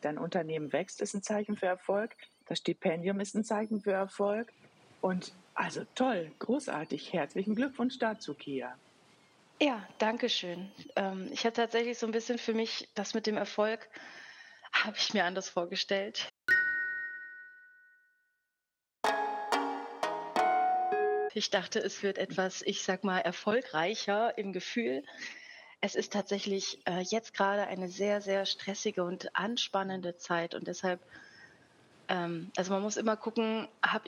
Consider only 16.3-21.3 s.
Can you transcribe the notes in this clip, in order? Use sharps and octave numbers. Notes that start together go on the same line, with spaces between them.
F#6 A#6
C#3 G3 A3 G#5
C#4 G4 A#4
E3 G#3 D#4
D#3 A3 F4 D#5 F#5
G#4